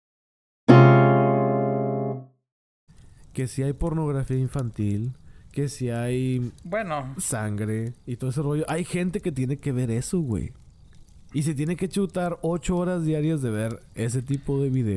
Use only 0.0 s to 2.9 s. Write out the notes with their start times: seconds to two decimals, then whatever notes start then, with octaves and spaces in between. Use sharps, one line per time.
0.68 C3 G#3 C#4 F4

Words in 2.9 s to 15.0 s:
que si hay pornografía infantil, que si hay Bueno, sangre y todo ese rollo. Hay gente que tiene que ver eso, güey. Y se tiene que chutar ocho horas diarias de ver ese tipo de videos.